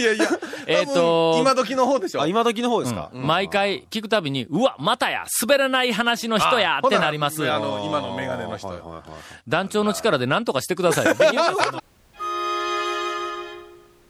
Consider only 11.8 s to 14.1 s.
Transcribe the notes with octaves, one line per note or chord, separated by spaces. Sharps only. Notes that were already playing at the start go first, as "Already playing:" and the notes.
F4 G#4 D#5 D#6